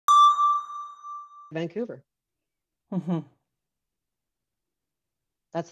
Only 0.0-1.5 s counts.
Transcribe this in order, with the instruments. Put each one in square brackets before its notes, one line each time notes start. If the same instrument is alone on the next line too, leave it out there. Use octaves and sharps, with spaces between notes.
[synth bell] D6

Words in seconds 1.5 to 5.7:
Vancouver. Mm-hmm. That's